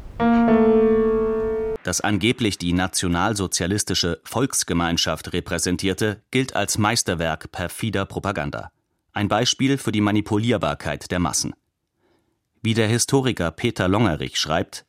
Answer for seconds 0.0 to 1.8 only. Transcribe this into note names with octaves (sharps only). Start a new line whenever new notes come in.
A#3
A3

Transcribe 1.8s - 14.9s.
das angeblich die nationalsozialistische Volksgemeinschaft repräsentierte, gilt als Meisterwerk perfider Propaganda. Ein Beispiel für die Manipulierbarkeit der Massen. Wie der Historiker Peter Longerich schreibt,